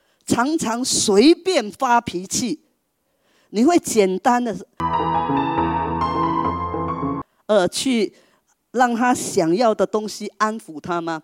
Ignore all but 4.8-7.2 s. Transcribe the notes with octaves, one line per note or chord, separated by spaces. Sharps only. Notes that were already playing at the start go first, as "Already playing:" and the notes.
Already playing: E2 B5
A#5
E3
G#5
C#3
A5
E2 A#5
E2
C6
E3
B5
F2 C6
E3
C#6
C#3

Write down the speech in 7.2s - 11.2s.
呃，去让他想要的东西安抚他吗？